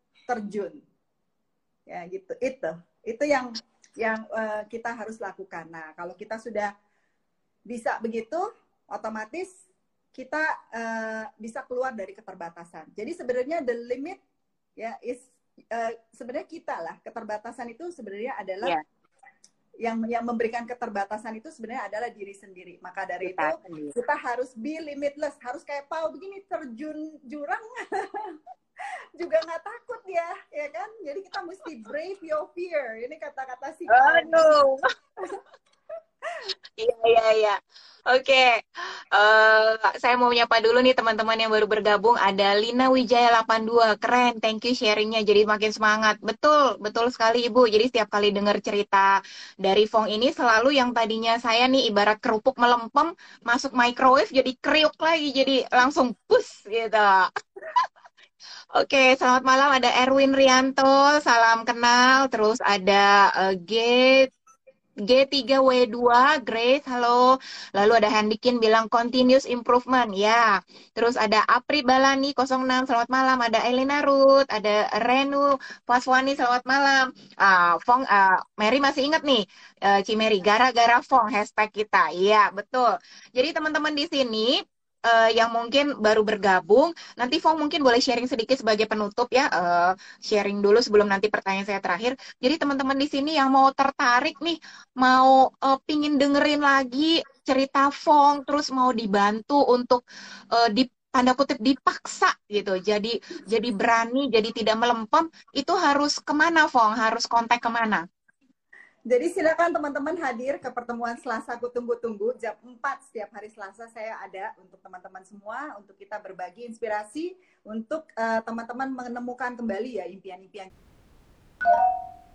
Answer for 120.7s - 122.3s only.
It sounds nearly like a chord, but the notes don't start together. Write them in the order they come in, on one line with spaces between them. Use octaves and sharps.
F#6 F5 D#5 A#5 F#5